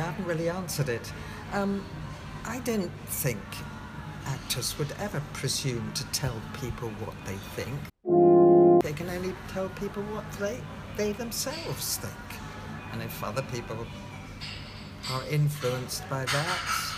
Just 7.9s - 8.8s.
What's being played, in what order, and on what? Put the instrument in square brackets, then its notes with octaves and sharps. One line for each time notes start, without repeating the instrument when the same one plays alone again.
[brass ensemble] G2 E3 G#3 C4 F4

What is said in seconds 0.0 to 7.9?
I haven't really answered it. Um, I don't think actors would ever presume to tell people what they think.